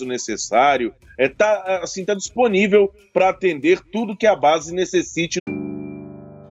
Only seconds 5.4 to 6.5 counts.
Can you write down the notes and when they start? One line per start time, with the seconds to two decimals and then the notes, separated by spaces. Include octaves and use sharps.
5.47 D2 G2 D7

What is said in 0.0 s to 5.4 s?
necessário. É, tá, assim, tá disponível para atender tudo que a base necessite